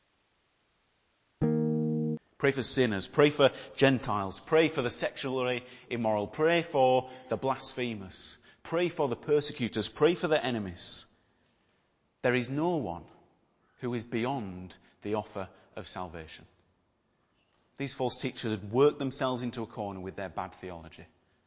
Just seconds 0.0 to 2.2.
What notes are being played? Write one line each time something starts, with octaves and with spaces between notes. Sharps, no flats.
D#3 A#3